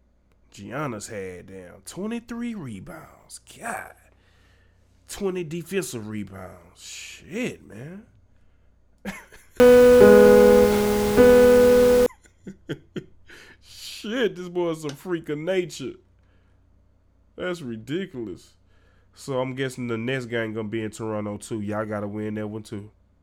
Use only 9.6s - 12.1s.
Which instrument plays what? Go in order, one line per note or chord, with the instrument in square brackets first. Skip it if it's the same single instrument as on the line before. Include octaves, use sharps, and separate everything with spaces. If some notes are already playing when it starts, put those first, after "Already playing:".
Already playing: [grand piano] B3
G#3
B3